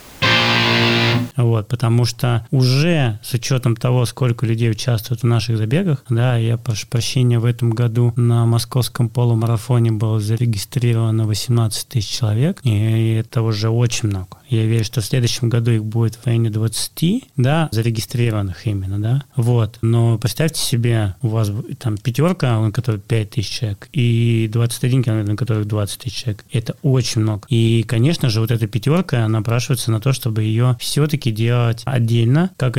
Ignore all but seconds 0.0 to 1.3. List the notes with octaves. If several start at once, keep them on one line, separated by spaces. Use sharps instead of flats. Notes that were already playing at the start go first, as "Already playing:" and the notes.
A#2 C5